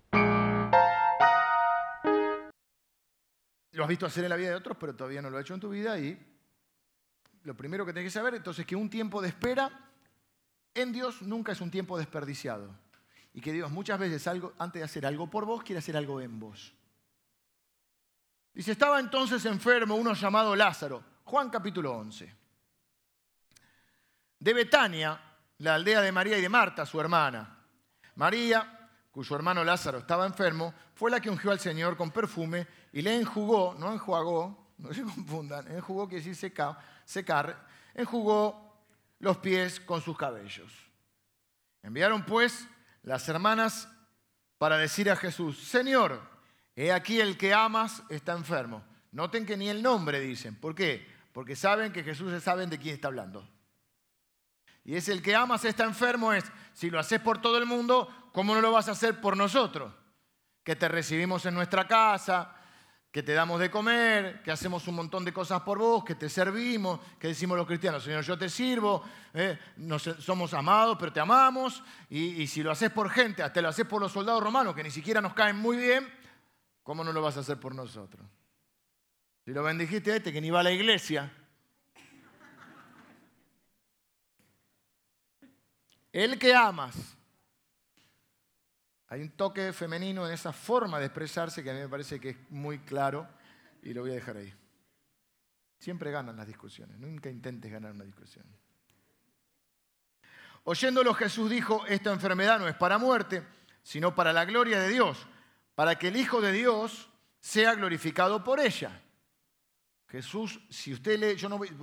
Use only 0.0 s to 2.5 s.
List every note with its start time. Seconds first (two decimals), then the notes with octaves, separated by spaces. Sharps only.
0.13 A#1 G#3 D6 C#7 D7
0.73 C5 F5 A5 A#5
1.20 F5 F#5 A#5 D#6 F#6 A#6
2.04 D#4 G#4